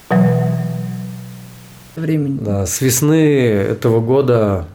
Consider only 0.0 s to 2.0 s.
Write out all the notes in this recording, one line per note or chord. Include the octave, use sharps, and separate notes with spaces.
B2 E3 F#3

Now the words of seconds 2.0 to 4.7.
времени. Да, с весны этого года